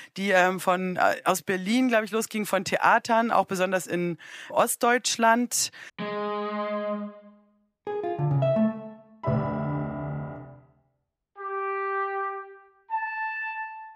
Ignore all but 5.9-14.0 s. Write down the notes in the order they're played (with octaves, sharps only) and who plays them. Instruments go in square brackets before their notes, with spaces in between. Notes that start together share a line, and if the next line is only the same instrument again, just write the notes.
[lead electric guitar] G#3
[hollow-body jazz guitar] G#4
F4
D3
C#3
E5
A3
[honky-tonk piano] F1 D2 D4 G4 E5 B5
[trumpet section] G4
A5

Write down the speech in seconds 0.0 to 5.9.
die ähm, von äh, aus Berlin, glaube ich, losging, von Theatern, auch besonders in Ostdeutschland,